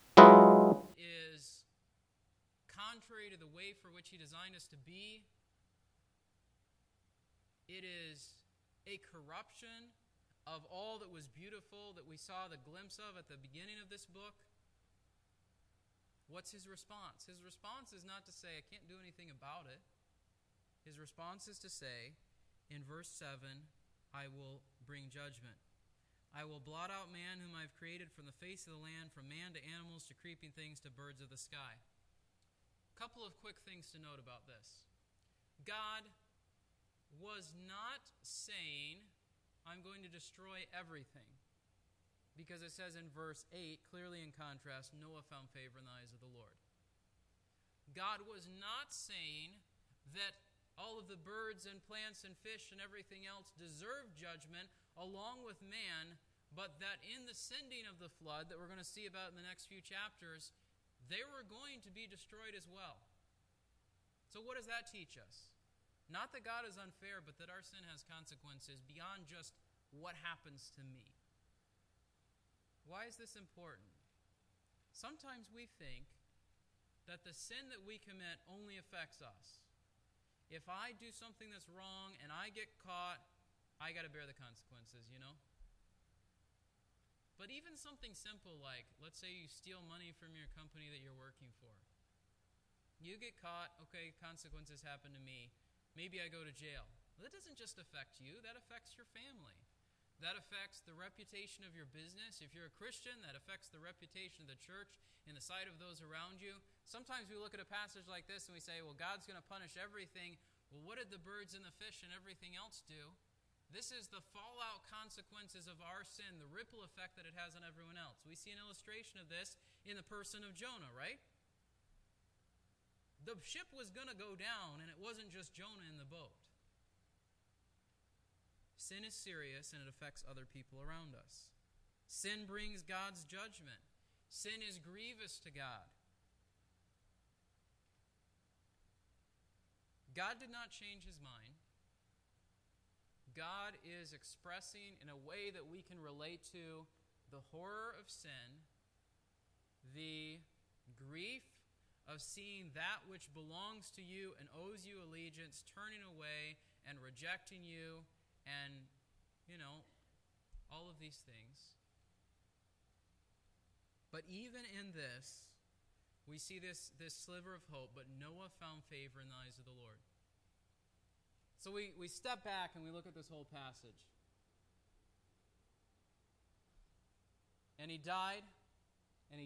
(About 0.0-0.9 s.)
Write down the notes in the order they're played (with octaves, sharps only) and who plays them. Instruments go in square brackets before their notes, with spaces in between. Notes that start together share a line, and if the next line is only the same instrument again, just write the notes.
[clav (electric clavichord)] F#3 G#3 E4 F4 B4 D#5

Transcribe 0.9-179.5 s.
is contrary to the way for which He designed us to be. It is a corruption of all that was beautiful that we saw the glimpse of at the beginning of this book. What's his response? His response is not to say, I can't do anything about it. His response is to say, in verse 7, I will bring judgment. I will blot out man whom I have created from the face of the land, from man to animals to creeping things to birds of the sky. A couple of quick things to note about this. God was not saying, I'm going to destroy everything. Because it says in verse 8, clearly in contrast, Noah found favor in the eyes of the Lord. God was not saying that all of the birds and plants and fish and everything else deserve judgment along with man, but that in the sending of the flood that we're going to see about in the next few chapters, they were going to be destroyed as well. So, what does that teach us? Not that God is unfair, but that our sin has consequences beyond just what happens to me. Why is this important? Sometimes we think that the sin that we commit only affects us. If I do something that's wrong and I get caught, I got to bear the consequences, you know? But even something simple like, let's say you steal money from your company that you're working for. You get caught, okay, consequences happen to me. Maybe I go to jail. That doesn't just affect you, that affects your family. That affects the reputation of your business. If you're a Christian, that affects the reputation of the church in the sight of those around you. Sometimes we look at a passage like this and we say, well, God's going to punish everything. Well, what did the birds and the fish and everything else do? This is the fallout consequences of our sin, the ripple effect that it has on everyone else. We see an illustration of this in the person of Jonah, right? the ship was going to go down, and it wasn't just Jonah in the boat. Sin is serious, and it affects other people around us. Sin brings God's judgment. Sin is grievous to God. God did not change his mind. God is expressing in a way that we can relate to the horror of sin, the grief of seeing that which belongs to you and owes you allegiance, turning away and rejecting you, and, you know, all of these things. But even in this, we see this, this sliver of hope, but Noah found favor in the eyes of the Lord. So we, we step back and we look at this whole passage. And he died, and he